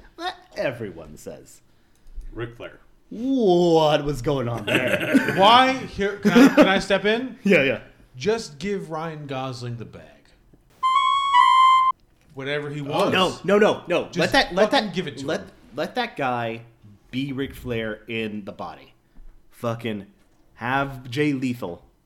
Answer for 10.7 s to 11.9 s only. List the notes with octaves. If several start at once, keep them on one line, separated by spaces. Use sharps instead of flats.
C6
C#6
B5
C6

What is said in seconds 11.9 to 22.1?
whatever he Oh, wants. no, no, no, no. Just let that let that give it to let him. let that guy be Ric Flair in the body. Fucking have Jay Lethal,